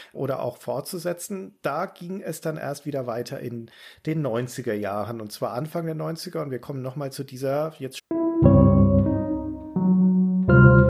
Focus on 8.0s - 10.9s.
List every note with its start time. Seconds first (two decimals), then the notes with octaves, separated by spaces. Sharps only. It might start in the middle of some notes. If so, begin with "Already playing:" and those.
8.11 E4
8.42 C#2 G2 G3 C4 C#5
9.06 D#4
9.76 F#3
10.48 D2 C3 G3 F4 C5 F6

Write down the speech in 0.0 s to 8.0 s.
oder auch fortzusetzen. Da ging es dann erst wieder weiter in den 90er Jahren und zwar Anfang der 90er und wir kommen nochmal zu dieser jetzt